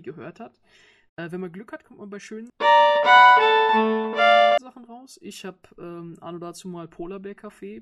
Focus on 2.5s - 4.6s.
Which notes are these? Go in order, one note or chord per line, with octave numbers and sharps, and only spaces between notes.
D5 A#5
F#5 B5
A4 A5
A3
D5 F5